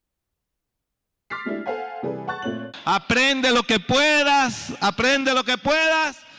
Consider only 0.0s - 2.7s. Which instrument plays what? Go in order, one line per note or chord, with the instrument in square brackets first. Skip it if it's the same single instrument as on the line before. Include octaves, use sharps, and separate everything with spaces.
[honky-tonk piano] C6 D6 F6 A6 B6 C7
F#3 G#3 A3 D4 E4 G4
A4 C5 F5 F#5 G#5
C3 E3 G3 G#4 A4 B4
F#5 A5 C#6 F#6 A6
A#2 A3 C4 C#5 F#7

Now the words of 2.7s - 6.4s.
Aprende lo que puedas, aprende lo que puedas,